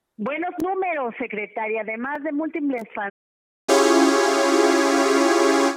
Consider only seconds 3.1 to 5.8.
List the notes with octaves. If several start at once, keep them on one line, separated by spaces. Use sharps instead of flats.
C#4 E4 F4 G4 G#4 C#5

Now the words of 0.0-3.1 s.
Buenos números, secretaria, además de múltiples